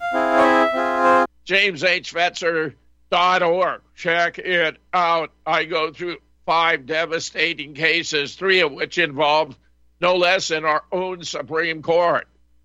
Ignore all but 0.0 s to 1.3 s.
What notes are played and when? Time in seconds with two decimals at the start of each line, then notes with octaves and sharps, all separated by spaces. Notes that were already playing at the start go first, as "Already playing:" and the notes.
Already playing: F5
0.13 C4 E4 G#4
0.38 C#5
0.43 E5
0.73 C4 F4 G#4
1.04 C5